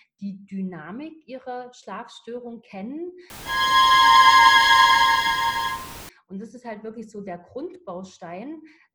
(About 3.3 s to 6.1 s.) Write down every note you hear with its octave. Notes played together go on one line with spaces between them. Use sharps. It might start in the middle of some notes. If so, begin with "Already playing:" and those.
A#5 C6 G#6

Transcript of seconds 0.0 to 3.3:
die Dynamik ihrer Schlafstörung kennen.